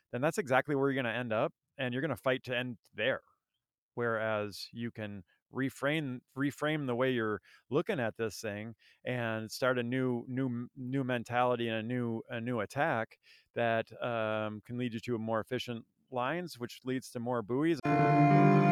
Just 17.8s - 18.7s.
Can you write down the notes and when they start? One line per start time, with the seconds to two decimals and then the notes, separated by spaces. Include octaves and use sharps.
17.84 D3 F4
17.92 D#3
17.99 D3
18.11 D3
18.30 G3
18.35 F3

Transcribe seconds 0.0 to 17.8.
then that's exactly where you're going to end up and you're going to fight to end there whereas you can reframe reframe the way you're looking at this thing and start a new new new mentality and a new a new attack that um, can lead you to a more efficient lines which leads to more buoys